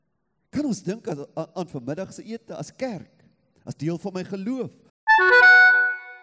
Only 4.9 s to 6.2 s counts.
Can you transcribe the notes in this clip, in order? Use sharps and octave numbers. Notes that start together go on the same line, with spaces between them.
A5
F#4
B4
F#5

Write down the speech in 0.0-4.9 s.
Kan ons dink aan, aan vanmiddag se ete as kerk, as deel van my geloof